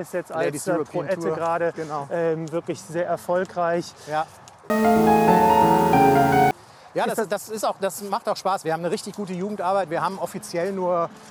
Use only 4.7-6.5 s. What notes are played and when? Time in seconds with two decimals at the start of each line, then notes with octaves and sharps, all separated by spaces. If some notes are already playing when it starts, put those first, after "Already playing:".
Already playing: A3 D#5
4.84 F5
4.96 E2
5.07 G#5
5.28 F#3 A5
5.50 A#5
5.61 E2
5.93 C#3 G5
6.15 F5
6.32 F#5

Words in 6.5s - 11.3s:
Ja, das, das, ist auch, das macht auch Spaß. Wir haben eine richtig gute Jugendarbeit. Wir haben offiziell nur